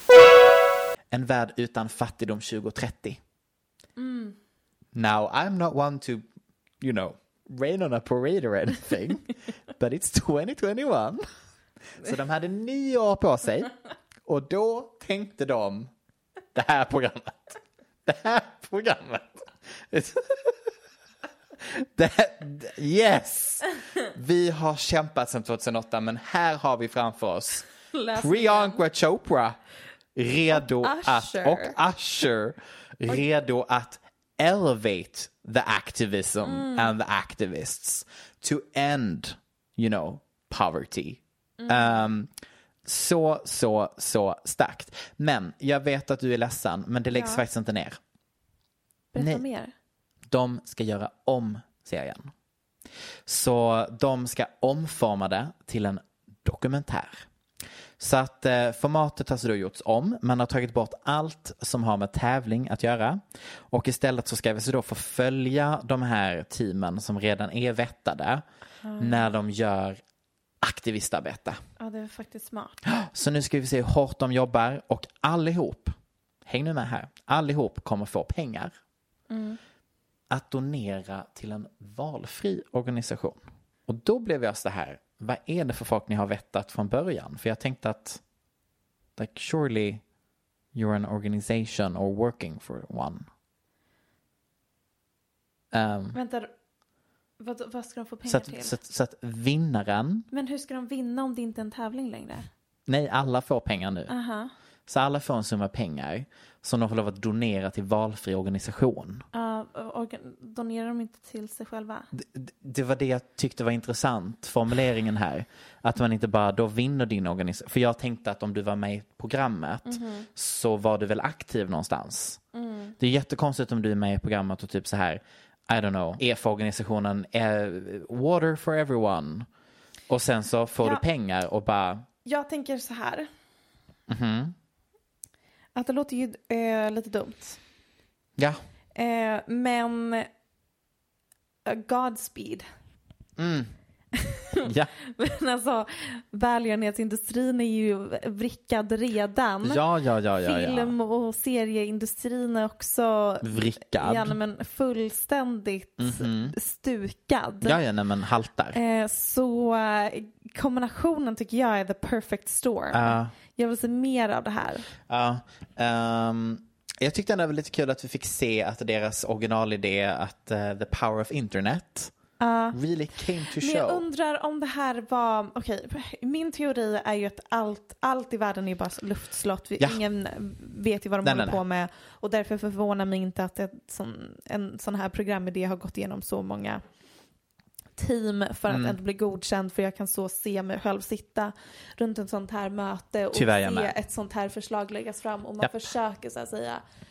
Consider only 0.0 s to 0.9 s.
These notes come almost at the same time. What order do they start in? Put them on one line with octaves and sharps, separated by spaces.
B4 F#5 E5 C#5